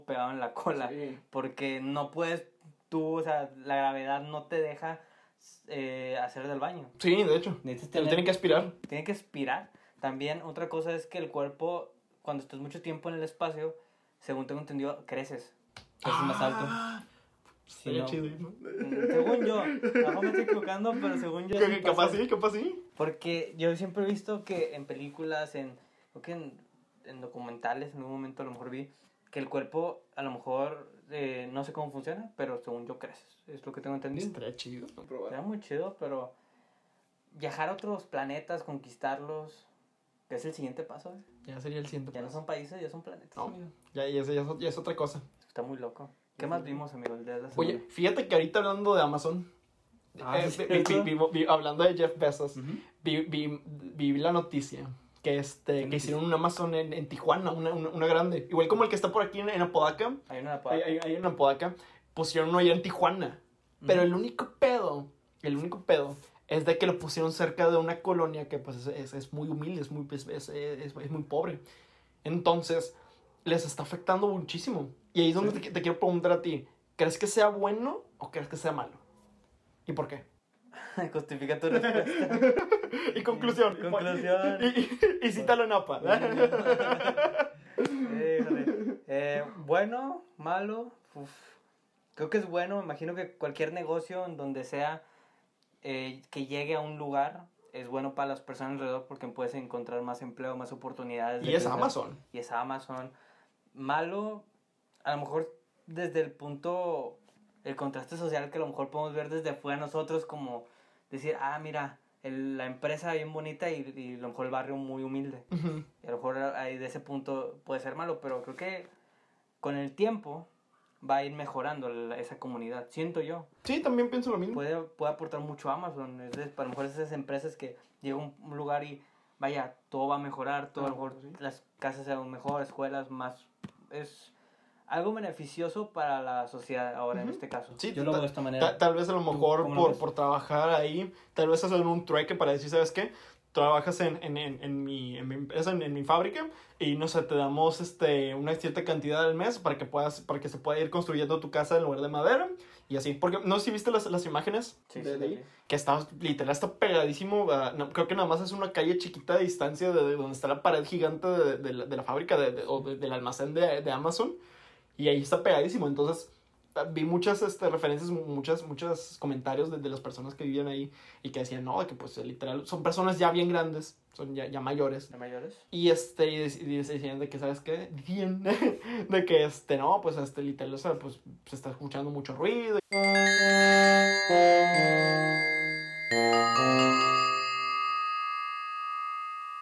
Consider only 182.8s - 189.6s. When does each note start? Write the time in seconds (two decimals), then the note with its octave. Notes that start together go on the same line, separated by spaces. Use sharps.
182.92 G3 C7
183.04 C7
183.15 G#6
183.26 A#6
183.38 G3 A#6
183.50 A#6
183.60 G#6
183.72 A#6
183.84 C7
184.30 F3
184.74 D#3 C7
186.11 A#2 A#6
186.33 D#6
186.56 C3 D6
186.79 D#6
187.01 D#6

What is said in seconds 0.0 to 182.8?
pegado en la cola. Sí. Porque no puedes tú, o sea, la gravedad no te deja eh, hacer del baño. Sí, de hecho. Necesitas tener- tienen que aspirar. Tiene que expirar. También otra cosa es que el cuerpo, cuando estás mucho tiempo en el espacio, según tengo entendido, creces. Creces más alto. Sí, estaría no. chido, ¿no? Mm, Según yo, a me estoy equivocando, pero según yo... Que- Capaz sí, capaz sí. Porque yo siempre he visto que en películas, en, creo que en, en documentales, en algún momento a lo mejor vi que el cuerpo a lo mejor eh, no sé cómo funciona, pero según yo creces. Es lo que tengo entendido. Estaría chido. ¿no? Era muy chido, pero viajar a otros planetas, conquistarlos, que es el siguiente paso. ¿eh? Ya sería el siguiente. Ya no paso. son países, ya son planetas. No. Ya, ya, ya ya es otra cosa. Está muy loco. ¿Qué más vimos, amigo, el día de la Oye, fíjate que ahorita hablando de Amazon, Ah, eh, ¿sí vi- vi- vi- vi- hablando de Jeff Bezos, Ujú. vi, vi- vi la noticia que este que noticia? hicieron un Amazon en, en Tijuana, una, una, una grande, igual como el que está por aquí en, en Apodaca, Hay una hay, hay, hay en Apodaca, pusieron uno allá en Tijuana, pero el único pedo, el único pedo es de que lo pusieron cerca de una colonia que pues es, es, es muy humilde, es muy, es, es- es- es muy pobre. Entonces, les está afectando muchísimo. Y ahí es donde te, te quiero preguntar a ti, ¿crees que sea bueno o crees que sea malo? ¿Y por qué? Justifica tu respuesta. Y conclusión. y Conclusión. Y, y, y cítalo en APA. Eh, bueno, malo. uf. Creo que es bueno. Me imagino que cualquier negocio en donde sea eh, que llegue a un lugar es bueno para las personas alrededor porque puedes encontrar más empleo, más oportunidades. de Y es crecer. Amazon. Y es Amazon. Malo, a lo mejor desde el punto, el contraste social que a lo mejor podemos ver desde afuera nosotros como decir, ah, mira, el- la empresa bien bonita y, y a lo mejor el barrio muy humilde. Y a lo mejor ahí de ese punto puede ser malo, pero creo que con el tiempo va a ir mejorando la- esa comunidad. Siento yo. Sí, también pienso lo mismo. Puede, puede aportar mucho Amazon. Es de- a lo mejor esas empresas que llega a un lugar y vaya, todo va a mejorar, todo a lo mejor sí. las casas sean mejor, escuelas más. Es algo beneficioso para la sociedad ahora en este caso. Sí, yo lo veo de esta manera. ta- tal vez a lo mejor lo por, por trabajar ahí, tal vez hacer un trueque para decir, ¿sabes qué? Trabajas en, en, en, en mi, empresa, en, mi fábrica, y no sé, te damos este, una cierta cantidad al mes para que puedas, para que se pueda ir construyendo tu casa en lugar de madera, y así. Porque, no sé si viste las, las imágenes Sí, de, sí, de ahí, sí. que está, literal, está pegadísimo, a- no, creo que nada más es una calle chiquita de distancia de, de donde está la pared gigante de, de la, de la fábrica o de- del almacén de, de Amazon. Y ahí está pegadísimo. Entonces, vi muchas este, referencias, muchas, muchos comentarios de, de las personas que vivían ahí y que decían, no, que pues literal, son personas ya bien grandes, son ya, ya mayores. ¿De mayores? Y este, y, y decían de que, ¿sabes qué? Decían de que, este, no, pues, este, literal, o sea, pues, se está escuchando mucho ruido